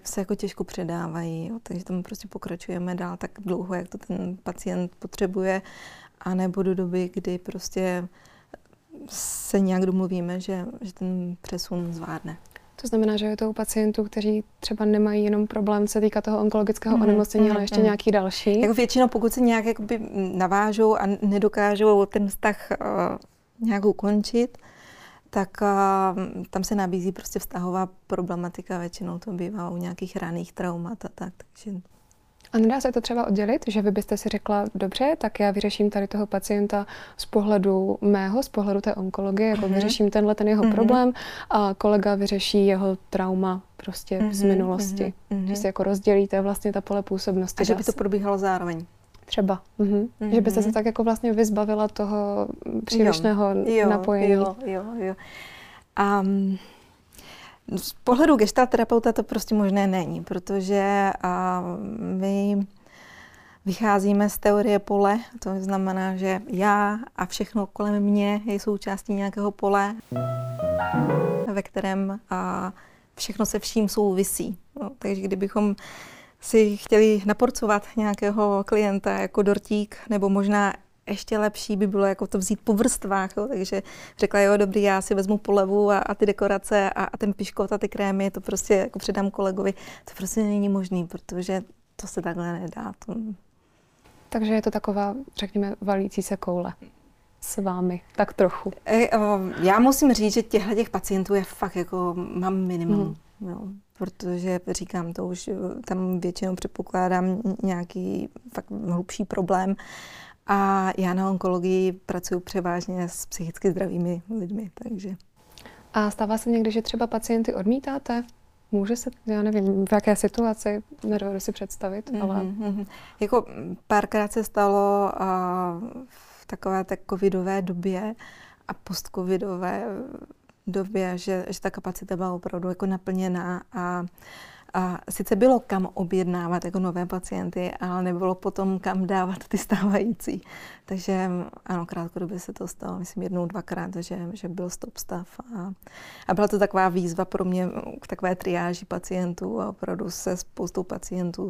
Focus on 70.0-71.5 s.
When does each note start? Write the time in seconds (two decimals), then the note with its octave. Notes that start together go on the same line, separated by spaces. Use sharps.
70.12 B2 E5
70.59 F2 D#5
70.79 F#5 G#5 A#5 F6
70.93 D3 D#3 A#3 B3
71.07 F3 G3 A#3 G#4 B4 C#5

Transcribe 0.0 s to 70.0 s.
se jako těžko předávají, jo, takže tam prostě pokračujeme dál tak dlouho, jak to ten pacient potřebuje, a nebo do doby, kdy prostě se nějak domluvíme, že, že ten přesun zvládne. To znamená, že je to u pacientů, kteří třeba nemají jenom problém se týká toho onkologického mm-hmm. onemocnění, ale ještě mm-hmm. nějaký další. Jako většinou, pokud se nějak jakoby navážou a nedokážou ten vztah uh, nějak ukončit, tak uh, tam se nabízí prostě vztahová problematika, většinou to bývá u nějakých raných traumat a tak, takže a nedá se to třeba oddělit, že vy byste si řekla, dobře, tak já vyřeším tady toho pacienta z pohledu mého, z pohledu té onkologie, jako mm-hmm. vyřeším tenhle ten jeho mm-hmm. problém a kolega vyřeší jeho trauma prostě mm-hmm. z minulosti. Mm-hmm. Že si jako rozdělíte vlastně ta pole působnosti. A že by to probíhalo zároveň. Třeba. Mm-hmm. Mm-hmm. Že byste se tak jako vlastně vyzbavila toho přílišného jo, napojení. Jo, jo, jo. Um, z pohledu gestalterapeuta to prostě možné není, protože a, my vycházíme z teorie pole, to znamená, že já a všechno kolem mě je součástí nějakého pole,